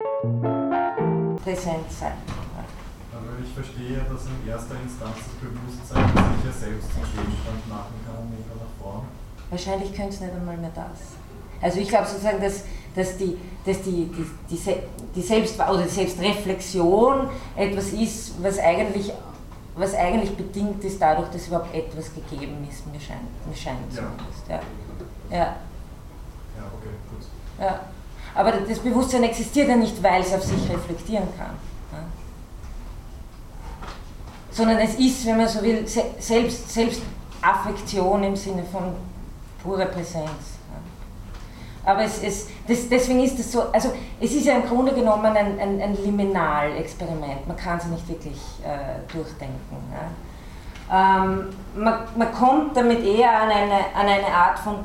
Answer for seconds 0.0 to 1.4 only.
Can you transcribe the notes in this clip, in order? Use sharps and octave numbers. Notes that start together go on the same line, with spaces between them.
A4 C#5
A#2
C#4 F4 A4 E5
F4 F5 G5 A#5
E3 F3 A3 G4 A4 A#4